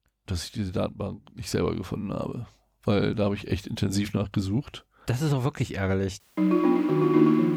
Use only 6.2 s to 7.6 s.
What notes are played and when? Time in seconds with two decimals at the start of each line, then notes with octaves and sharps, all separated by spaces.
6.37 F#3 D#4
6.51 F4
6.64 B3 D4
6.76 D#4
6.89 D#3 F#4
7.02 F4
7.14 A#3 D4 D#4
7.26 F4
7.39 F3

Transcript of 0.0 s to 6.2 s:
dass ich diese Datenbank nicht selber gefunden habe, weil da habe ich echt intensiv nachgesucht. Das ist auch wirklich ärgerlich.